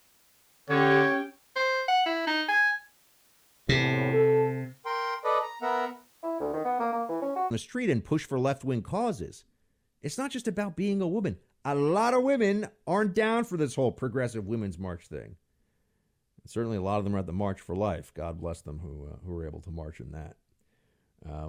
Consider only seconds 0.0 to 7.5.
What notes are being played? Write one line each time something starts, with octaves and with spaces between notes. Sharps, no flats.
D3 C#4 G4 C#5 G5
C5
F#5
E4
D#4
G#5
E2 A2 C3
A4
A#4 G5 C6
A4 B4 D5 D#5
A#5
B3 A#4 E5 F#5 A#5
E4
D2
D#3
B3
A#3
A#3
E3
C#4
F#4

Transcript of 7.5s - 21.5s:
the street and push for left wing causes. It's not just about being a woman. A lot of women aren't down for this whole progressive women's march thing. And certainly, a lot of them are at the March for Life. God bless them who uh, who were able to march in that. Uh,